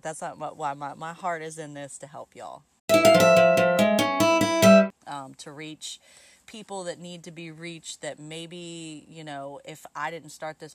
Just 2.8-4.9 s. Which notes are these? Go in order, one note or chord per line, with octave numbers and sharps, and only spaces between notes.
E4 E5
F5
F3
E5
F3
F3
G#3
C#4
E4
E4
G3 E5